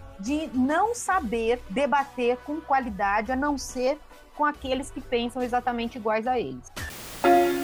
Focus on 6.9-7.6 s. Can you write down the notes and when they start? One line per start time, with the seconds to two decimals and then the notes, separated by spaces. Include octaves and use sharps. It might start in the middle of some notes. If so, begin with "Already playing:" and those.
7.24 C#4 F4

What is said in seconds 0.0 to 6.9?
de não saber debater com qualidade, a não ser com aqueles que pensam exatamente iguais a eles.